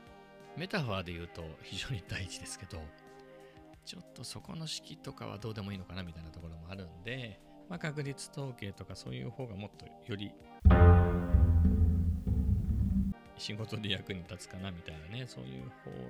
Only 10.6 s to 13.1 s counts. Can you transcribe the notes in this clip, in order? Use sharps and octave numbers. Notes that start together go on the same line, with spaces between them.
E2
F2
E2
F2
E2
E2
F2
G2
A2
A2
G3
G3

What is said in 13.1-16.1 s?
仕事で役に立つかなみたいなね、そういう